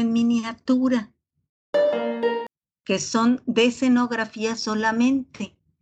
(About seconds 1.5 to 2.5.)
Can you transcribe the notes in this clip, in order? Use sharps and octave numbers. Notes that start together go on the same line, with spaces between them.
D5
A#3
A#4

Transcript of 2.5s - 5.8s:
que son de escenografía solamente